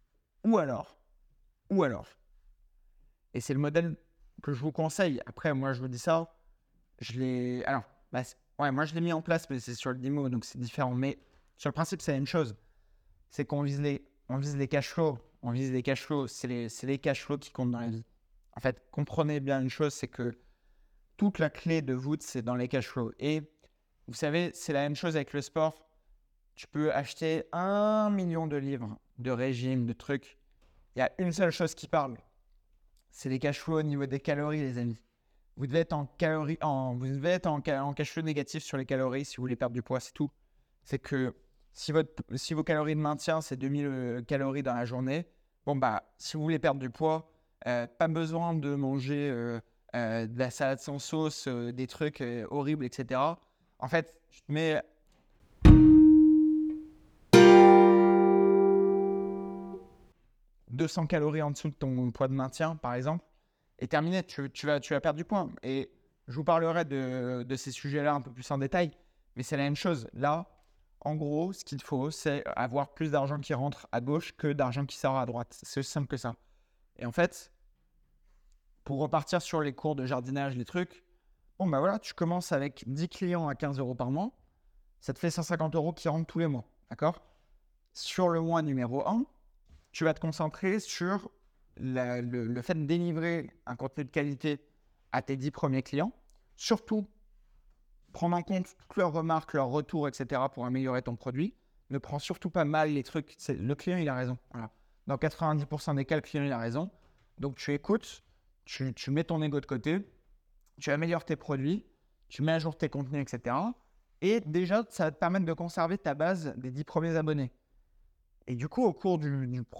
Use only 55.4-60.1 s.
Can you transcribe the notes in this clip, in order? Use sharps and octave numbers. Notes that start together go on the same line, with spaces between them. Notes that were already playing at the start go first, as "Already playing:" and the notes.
D#4 F4
G3 F4 G4 A#4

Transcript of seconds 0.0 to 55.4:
ou alors, ou alors, et c'est le modèle que je vous conseille. Après, moi, je vous dis ça, je l'ai. Alors, bah, ouais, moi, je l'ai mis en place, mais c'est sur le démo, donc c'est différent. Mais sur le principe, c'est la même chose. C'est qu'on vise les, on vise les cash flows. On vise les cash flows. C'est les, les cash flows qui comptent dans la vie. En fait, comprenez bien une chose, c'est que toute la clé de voûte, c'est dans les cash flows. Et vous savez, c'est la même chose avec le sport tu peux acheter un million de livres de régimes, de trucs. Il y a une seule chose qui parle, c'est les cash flows au niveau des calories, les amis. Vous devez être en, calories, en, vous devez être en, en cash négatif sur les calories si vous voulez perdre du poids, c'est tout. C'est que si, vos calories de maintien, c'est 2000 euh, calories dans la journée, bon, bah, si vous voulez perdre du poids, euh, pas besoin de manger euh, de la salade sans sauce, des trucs horribles, etc. En fait, tu te mets